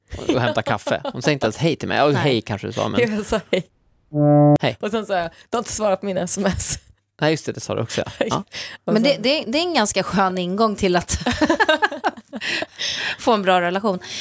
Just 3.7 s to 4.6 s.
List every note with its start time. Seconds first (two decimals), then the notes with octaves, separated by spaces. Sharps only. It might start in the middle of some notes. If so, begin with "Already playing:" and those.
4.14 D3